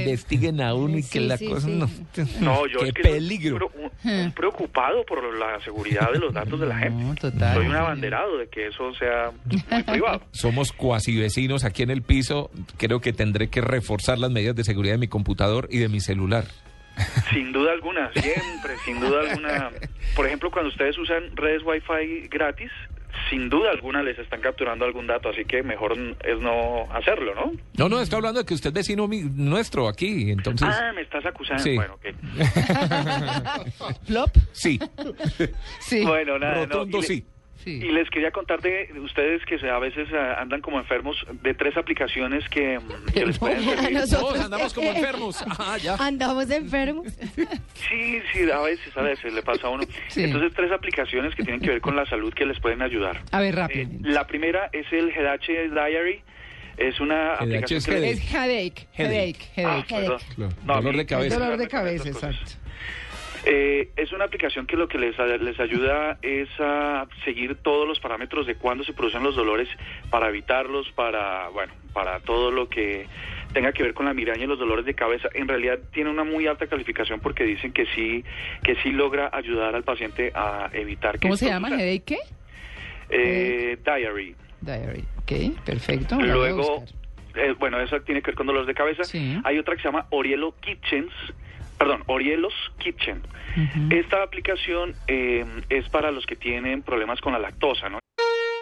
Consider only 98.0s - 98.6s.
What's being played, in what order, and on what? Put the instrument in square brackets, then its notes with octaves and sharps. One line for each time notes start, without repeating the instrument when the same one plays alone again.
[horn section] A#4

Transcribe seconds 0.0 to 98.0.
investiguen a uno y que Sí, la sí, cosa sí. no. No, yo Qué es que soy peligro. un preocupado por la seguridad de los datos de la gente. Total. Soy un abanderado de que eso sea muy privado. Somos cuasi vecinos aquí en el piso. Creo que tendré que reforzar las medidas de seguridad de mi computador y de mi celular. Sin duda alguna, siempre, sin duda alguna. Por ejemplo, cuando ustedes usan redes Wi-Fi gratis, sin duda alguna les están capturando algún dato, así que mejor es no hacerlo, ¿no? No, no, estoy hablando de que usted es vecino mi- nuestro aquí, entonces. Ah, me estás acusando. Sí. Bueno, ok. ¿Flop? Sí, Sí. Bueno, nada, no. rotundo y le- sí. Sí. Y les quería contar de de ustedes que se- a veces ah, andan como enfermos de tres aplicaciones que, mm, que les pueden servir. Todos andamos como enfermos. Ah, ya. Andamos enfermos. Sí, sí, a veces, a veces le pasa a uno. Sí. Entonces, tres aplicaciones que tienen que ver con la salud que les pueden ayudar. A ver, Eh, rápido. la primera es el GH Diary. Es una GH aplicación es que les- Es headache, headache, Ah, headache. perdón. Claro, No, a dolor de cabeza. Dolor de cabeza, exacto. Eh, es una aplicación que lo que les, les ayuda es a seguir todos los parámetros de cuándo se producen los dolores para evitarlos, para, bueno, para todo lo que tenga que ver con la migraña y los dolores de cabeza. En realidad tiene una muy alta calificación porque dicen que sí, que sí logra ayudar al paciente a evitar que ¿Cómo se llama? ¿Headache qué? Eh, diary. Diary. Ok, perfecto. Luego, eh, bueno, esa tiene que ver con dolores de cabeza. Sí. Hay otra que se llama Orielo Kitchens, perdón, Orielos Kitchen. Esta aplicación eh, es para los que tienen problemas con la lactosa, ¿no?